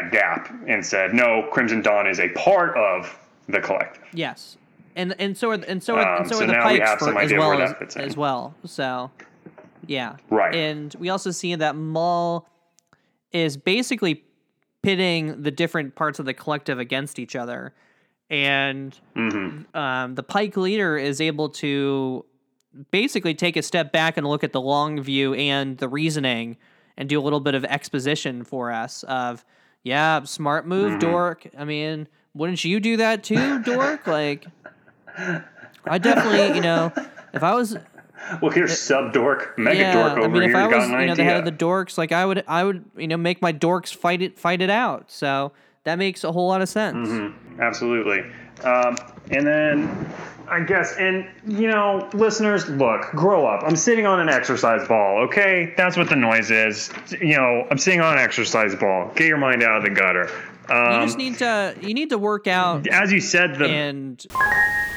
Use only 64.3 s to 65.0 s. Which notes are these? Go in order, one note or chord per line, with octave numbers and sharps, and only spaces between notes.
C6
G#6
G#5
A#6
G#5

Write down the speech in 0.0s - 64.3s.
that gap and said no, Crimson Dawn is a part of the collective. yes, and and so are and so are, Um, and so, so are the now we pikes have for, some as well where as, that fits in. as well. So yeah, Right. And we also see that Maul is basically pitting the different parts of the collective against each other, and Mm-hmm. um, the Pyke leader is able to basically take a step back and look at the long view and the reasoning and do a little bit of exposition for us of yeah smart move Mm-hmm. dork i mean wouldn't you do that too dork like i definitely you know if i was Look here, sub dork, mega yeah dork over i mean here. if i was you know the head of the dorks like i would i would you know make my dorks fight it fight it out so that makes a whole lot of sense Mm-hmm. Absolutely. Um, and then I guess, and you know, listeners, look, grow up. I'm sitting on an exercise ball, okay? That's what the noise is. You know, I'm sitting on an exercise ball. Get your mind out of the gutter. you Um, just need to you need to work out as you said, the and